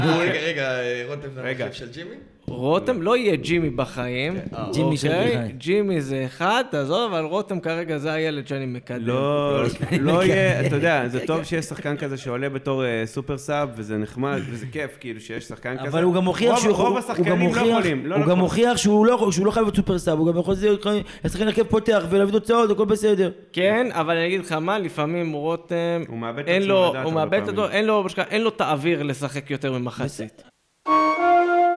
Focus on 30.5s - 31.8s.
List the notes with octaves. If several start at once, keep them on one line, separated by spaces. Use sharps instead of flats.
D#4 C#6
F4 F5